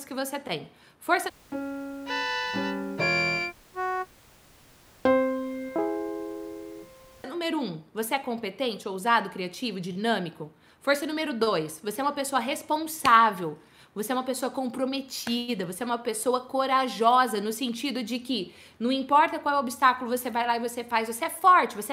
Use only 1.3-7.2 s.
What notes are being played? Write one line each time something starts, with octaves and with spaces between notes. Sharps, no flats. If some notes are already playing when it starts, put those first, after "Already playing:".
C#4
B4 A5
G3 C#4
E1 F4 C#5 G#6 D7
F#4
C4 C5
E4 G#4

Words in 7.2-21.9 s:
número um, você é competente, ousado, criativo, dinâmico. Força número dois, você é uma pessoa responsável. Você é uma pessoa comprometida, você é uma pessoa corajosa, no sentido de que não importa qual obstáculo você vai lá e você faz, você é forte, você